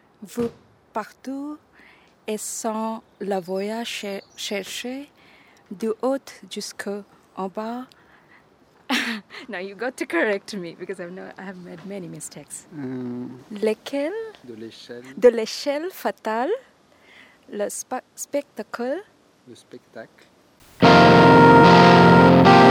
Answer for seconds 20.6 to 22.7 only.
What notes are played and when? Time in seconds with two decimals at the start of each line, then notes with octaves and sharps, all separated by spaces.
20.82 F2 C3 D#3 A#3 F4 A#4
21.63 F2 C3 F3 A#3
22.45 C3 F3 A#3 G4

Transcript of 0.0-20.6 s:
vu partout et sans la voyage chercher du haut jusqu'en bas. now you got to correct me because I've no, I have made many mistakes. Mm. Lesquels? De l'échelle. De l'échelle fatale, le spa- spectacle, Le spectacle.